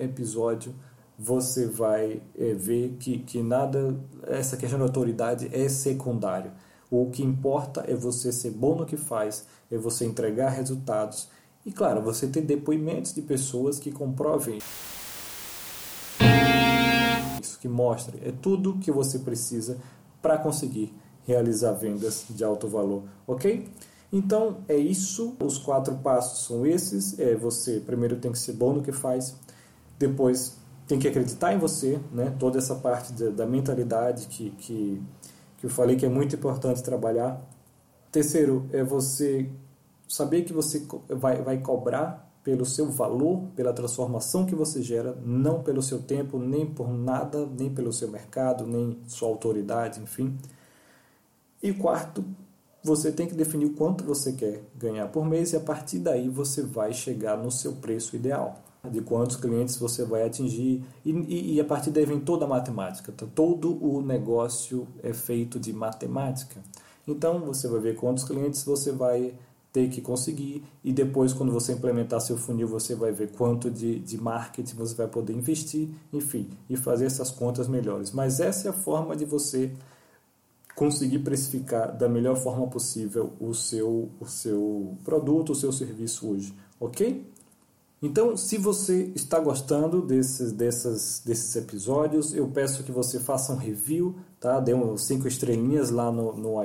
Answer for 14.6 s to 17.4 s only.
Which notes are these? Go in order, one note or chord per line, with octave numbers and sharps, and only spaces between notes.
C#2 C3 A3 A#3 C4 E5